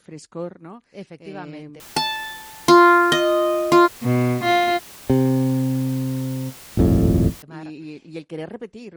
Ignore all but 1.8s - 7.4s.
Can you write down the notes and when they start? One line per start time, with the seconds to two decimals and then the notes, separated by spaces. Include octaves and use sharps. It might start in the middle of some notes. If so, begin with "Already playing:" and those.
1.96 A5
2.68 F4
3.12 D#5
3.72 F4
4.03 B2
4.44 F4
5.10 C3
6.77 D#1 G#1 F2 A2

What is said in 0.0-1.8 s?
frescor, ¿no? Efectivamente,